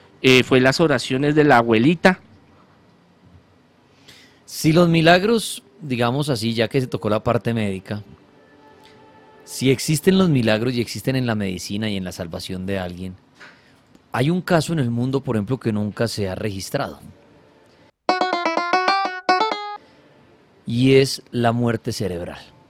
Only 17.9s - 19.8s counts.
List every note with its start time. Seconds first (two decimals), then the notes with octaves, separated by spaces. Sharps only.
18.09 F#4
18.21 F#4
18.33 F4
18.45 E4
18.57 F4
18.73 F#4
18.88 G4
19.05 F#4
19.29 F#4
19.40 A4
19.51 G#4